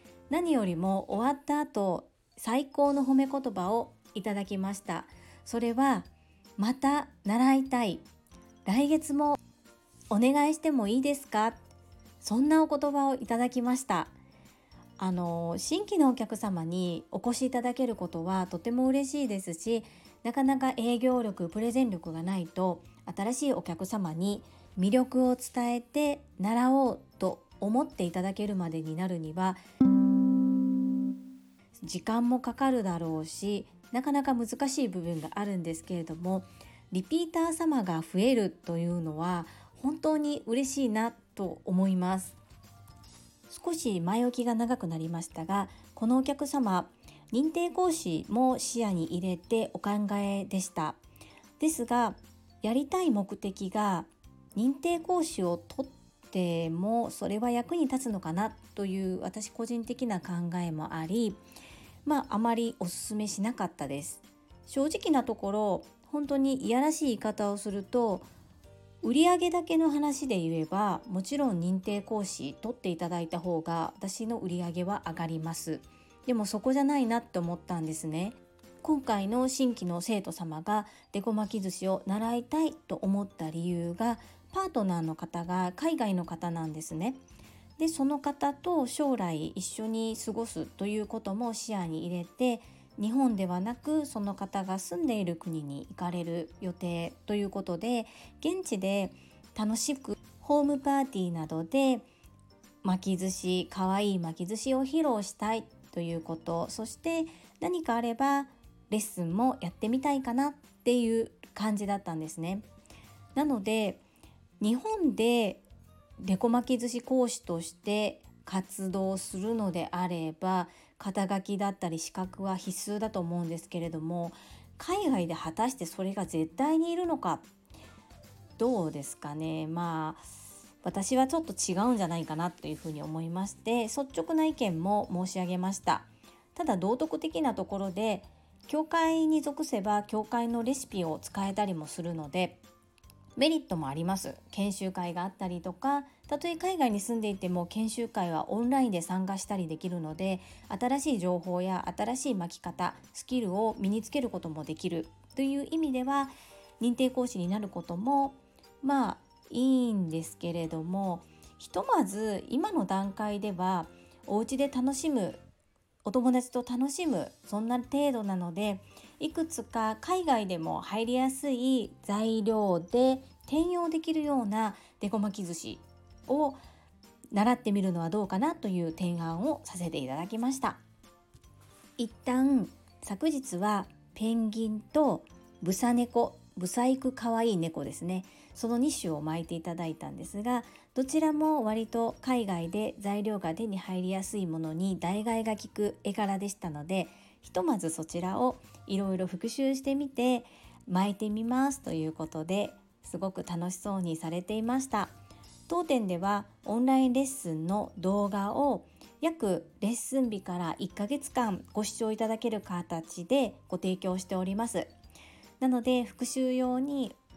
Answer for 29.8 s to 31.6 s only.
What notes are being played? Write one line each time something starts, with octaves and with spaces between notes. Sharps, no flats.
G3 C4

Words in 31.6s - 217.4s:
時間もかかるだろうしなかなか難しい部分があるんですけれどもリピーター様が増えるというのは本当に嬉しいなと思います。少し前置きが長くなりましたがこのお客様認定講師も視野に入れてお考えでした。ですがやりたい目的が認定講師を取ってもそれは役に立つのかなという私個人的な考えもありまああまりおすすめしなかったです。正直なところ本当にいやらしい言い方をすると売上だけの話で言えばもちろん認定講師取っていただいた方が私の売り上げは上がります。でもそこじゃないなって思ったんですね。今回の新規の生徒様がデコ巻き寿司を習いたいと思った理由がパートナーの方が海外の方なんですねでその方と将来一緒に過ごすということも視野に入れて日本ではなくその方が住んでいる国に行かれる予定ということで現地で楽しくホームパーティーなどで巻き寿司かわいい巻き寿司を披露したいということそして何かあればレッスンもやってみたいかなっていう感じだったんですね。なので日本でデコ巻き寿司講師として活動するのであれば肩書きだったり資格は必須だと思うんですけれども海外で果たしてそれが絶対にいるのかどうですかね。まあ私はちょっと違うんじゃないかなというふうに思いまして率直な意見も申し上げました。ただ道徳的なところで教会に属せば教会のレシピを使えたりもするのでメリットもあります。研修会があったりとかたとえ海外に住んでいても研修会はオンラインで参加したりできるので新しい情報や新しい巻き方スキルを身につけることもできる。という意味では認定講師になることもまあいいんですけれどもひとまず今の段階ではお家で楽しむお友達と楽しむそんな程度なのでいくつか海外でも入りやすい材料で転用できるようなデコ巻き寿司を習ってみるのはどうかなという提案をさせていただきました。一旦昨日はペンギンとブサ猫ブサイクかわい猫ですね。その2種を巻いていただいたんですが どちらも割と海外で材料が手に入りやすいものに代替が利く絵柄でしたのでひとまずそちらをいろいろ復習してみて巻いてみますということですごく楽しそうにされていました。当店ではオンラインレッスンの動画を 約レッスン日から1ヶ月間ご視聴いただける形でご提供しております。なので復習用に